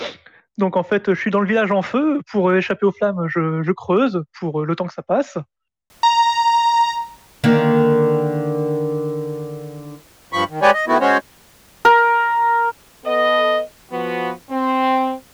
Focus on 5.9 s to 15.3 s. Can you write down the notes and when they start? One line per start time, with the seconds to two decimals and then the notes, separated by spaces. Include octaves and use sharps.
6.03 A#5
7.44 D3 D#3 A#3
10.33 G2 F3 B5 C#6
10.50 D#3
10.62 G#3 G4 B4 C#5 D5 G#5
10.74 D#5
10.88 D#3 A3 B3 E4 F#4
11.01 G#3 C#4 F#4 C5 C#5
11.85 A#4
13.05 B3 A4 D#5
13.90 F3 B3 F#4
14.50 C4